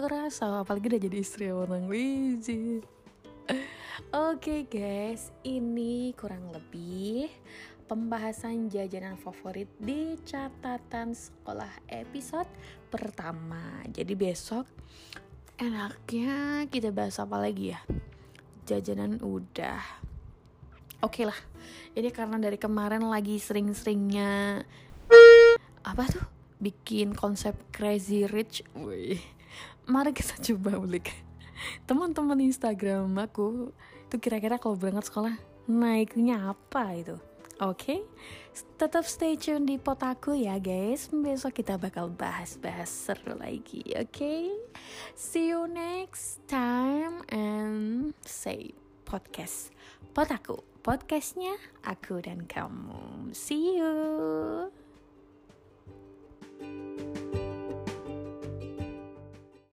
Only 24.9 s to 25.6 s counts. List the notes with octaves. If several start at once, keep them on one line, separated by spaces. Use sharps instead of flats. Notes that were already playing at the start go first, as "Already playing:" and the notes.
A#4